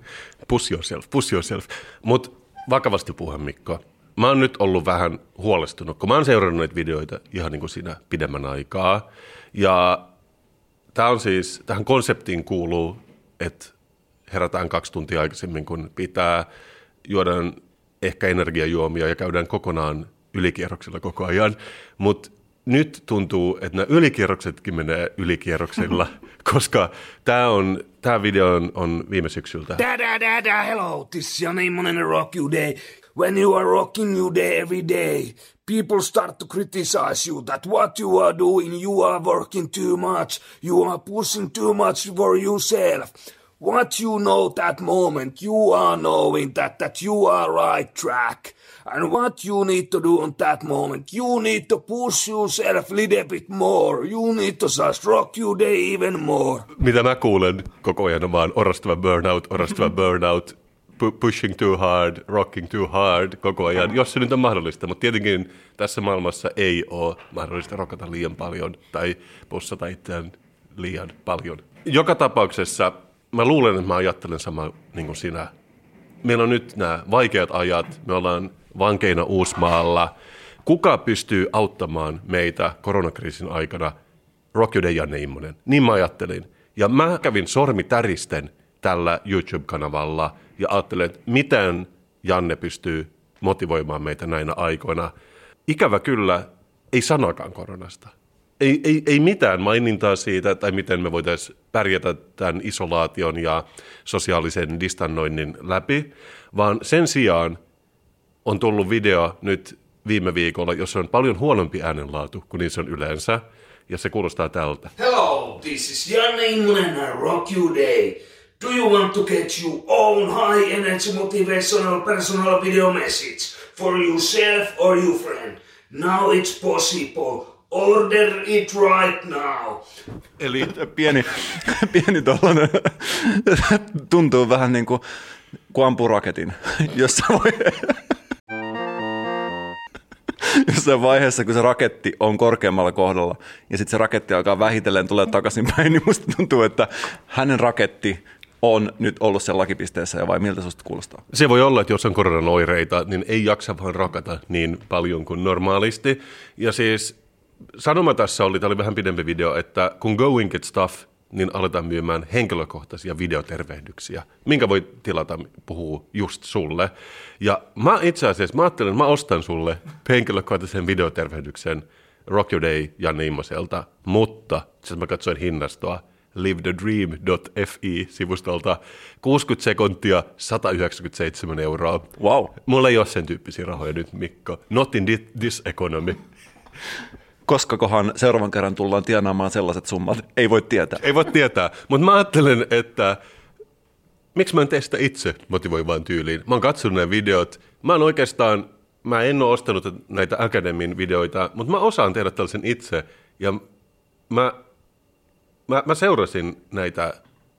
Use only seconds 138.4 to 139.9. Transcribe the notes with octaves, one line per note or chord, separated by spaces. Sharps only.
A2 G5
A#5
F3 A#3 A#5
A5
A2 A#5
F3 A#3
F2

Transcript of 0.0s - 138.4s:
Push yourself, push yourself. Mutta vakavasti puhuen Mikko, mä oon nyt ollut vähän huolestunut, kun mä oon seurannut näitä videoita ihan niin kuin siinä pidemmän aikaa. Ja tämä on siis, tähän konseptiin kuuluu, että herätään kaksi tuntia aikaisemmin, kun pitää, juodaan ehkä energiajuomia ja käydään kokonaan ylikierroksilla koko ajan. Mutta nyt tuntuu, että nämä ylikierroksetkin menee ylikierroksilla, koska tämä on, tää video on, on viime syksyltä. Da da da da, hello, this is Jan Immonen and Rock You Day. When you are rocking you day every day, people start to criticize you that what you are doing, you are working too much, you are pushing too much for yourself. What you know that moment, you are knowing that, that you are right track. And what you need to do on that moment, you need to push yourself a little bit more. You need to just rock your day even more. Mitä mä kuulen koko ajan on vaan orastava burnout, orastava burnout. pu- pushing too hard, rocking too hard koko ajan, jos se nyt on mahdollista. Mutta tietenkin tässä maailmassa ei ole mahdollista rokata liian paljon tai pussata itseään liian paljon. Joka tapauksessa mä luulen, että mä ajattelen sama niin kuin sinä. Meillä on nyt nämä vaikeat ajat, me ollaan vankeina Uusmaalla. Kuka pystyy auttamaan meitä koronakriisin aikana? Rock Your Day Janne Immonen. Niin mä ajattelin. Ja mä kävin sormi täristen tällä YouTube-kanavalla ja ajattelin, että miten Janne pystyy motivoimaan meitä näinä aikoina. Ikävä kyllä, ei sanakaan koronasta. Ei, ei, ei mitään mainintaa siitä, tai miten me voitaisiin pärjätä tämän isolaation ja sosiaalisen distannoinnin läpi, vaan sen sijaan on tullut video nyt viime viikolla, jossa on paljon huonompi äänenlaatu kuin niin se on yleensä, ja se kuulostaa tältä. Hello, this is Janne Immonen and Rock You Day. Do you want to get your own high energy motivational personal video message for yourself or your friend? Now it's possible. Order it right now. Eli Pieni, pieni tollanen, tuntuu vähän niin kuin, kun ampuu raketin. Jossain, vai,